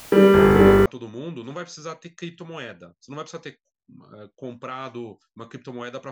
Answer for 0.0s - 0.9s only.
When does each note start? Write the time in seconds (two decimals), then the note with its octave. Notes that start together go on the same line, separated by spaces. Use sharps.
0.12 G3
0.34 G1
0.56 G3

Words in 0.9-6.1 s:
todo mundo, não vai precisar ter criptomoeda. Você não vai precisar ter uh, comprado uma criptomoeda para